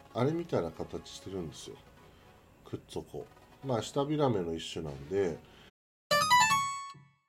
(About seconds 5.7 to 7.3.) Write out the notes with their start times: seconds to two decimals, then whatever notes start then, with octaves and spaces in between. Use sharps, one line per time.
6.11 D5
6.21 D#6
6.31 B5
6.40 A5
6.50 C#6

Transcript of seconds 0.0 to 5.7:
あれみたいな形してるんですよ。くっつこまあ下ビラメの一種なんで